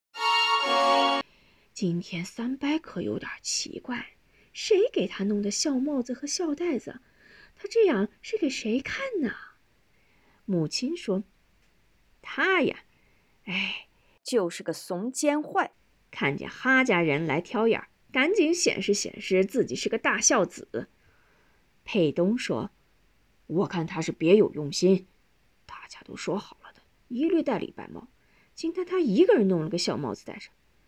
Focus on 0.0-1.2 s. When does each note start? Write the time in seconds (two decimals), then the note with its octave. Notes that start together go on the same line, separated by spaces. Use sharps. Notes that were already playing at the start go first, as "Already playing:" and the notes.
0.18 A4 A#5 C#6 F6
0.61 A#3 C#4 F#4 C#5 C#6 F6